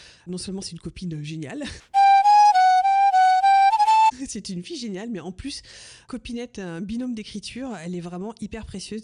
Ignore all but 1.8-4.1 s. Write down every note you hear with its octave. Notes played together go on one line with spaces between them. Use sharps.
G5
G#5
F#5
G5
F#5
G5
A5
G#5
A5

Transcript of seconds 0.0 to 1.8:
Non seulement c'est une copine géniale,